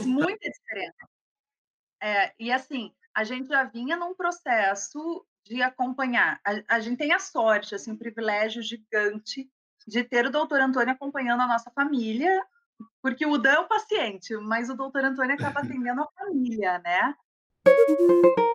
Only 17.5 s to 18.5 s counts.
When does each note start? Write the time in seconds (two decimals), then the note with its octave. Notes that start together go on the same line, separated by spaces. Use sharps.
17.66 C5 C#5
17.77 A#4
17.88 D#4
17.98 F4
18.09 C5
18.23 C5
18.37 A#4